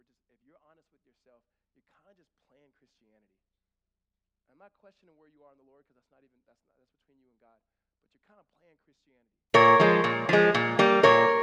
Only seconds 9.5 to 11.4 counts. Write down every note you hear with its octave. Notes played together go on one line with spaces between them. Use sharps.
A#2 A#4 C#5
F3 G#3
A#2
F3 G#3
A#2
G3 A#3
A#2 A#4 C#5